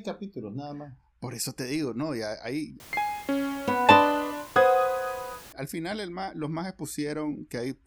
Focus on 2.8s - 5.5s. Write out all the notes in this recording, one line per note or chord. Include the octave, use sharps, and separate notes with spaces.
G#5 C7
C#4
B3
D4 B4 D5 D#5 A5 B5 C6
B4 C5 F#5 D#6 G#6